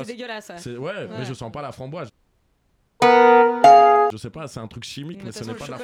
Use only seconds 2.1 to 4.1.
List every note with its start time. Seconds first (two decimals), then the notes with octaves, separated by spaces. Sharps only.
3.02 B3 A#4
3.64 G#4 F5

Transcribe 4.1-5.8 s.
Je sais pas, c'est un truc chimique, mais ce n'est pas de la chocolat- le